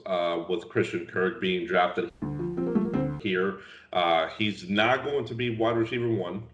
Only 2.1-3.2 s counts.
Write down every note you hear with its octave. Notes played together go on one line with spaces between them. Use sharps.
D2
F3
F3 C4
A#3
F3 A3
A#3
D2 C4